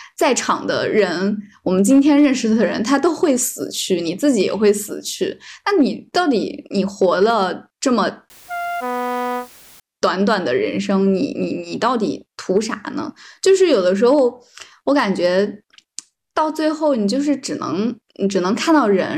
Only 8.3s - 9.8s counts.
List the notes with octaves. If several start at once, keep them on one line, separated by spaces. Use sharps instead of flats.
F5
B3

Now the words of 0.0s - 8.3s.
在场的人，我们今天认识的人，他都会死去，你自己也会死去。那你到底你活了这么